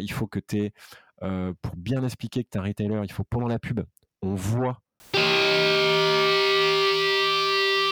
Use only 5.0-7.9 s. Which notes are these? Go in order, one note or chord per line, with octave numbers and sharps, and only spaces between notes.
G4 D#5